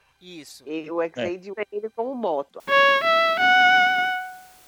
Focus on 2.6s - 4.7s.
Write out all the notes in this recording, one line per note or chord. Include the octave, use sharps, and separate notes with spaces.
C#5
E5
F#5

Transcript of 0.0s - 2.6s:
Isso. E o X-Aid usa ele como moto.